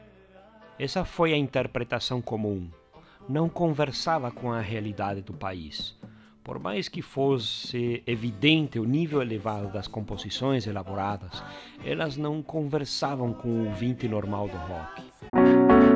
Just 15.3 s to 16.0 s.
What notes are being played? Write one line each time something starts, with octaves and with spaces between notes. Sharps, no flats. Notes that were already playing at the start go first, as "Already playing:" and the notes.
B2 F#3 C#4
B2 A3 C#4 F#4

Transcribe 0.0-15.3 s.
Essa foi a interpretação comum. Não conversava com a realidade do país. Por mais que fosse evidente o nível elevado das composições elaboradas, elas não conversavam com o ouvinte normal do rock,